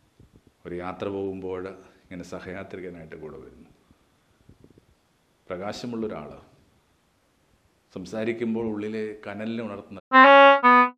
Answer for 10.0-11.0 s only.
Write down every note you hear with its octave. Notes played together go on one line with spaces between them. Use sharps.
C4
C#4
B3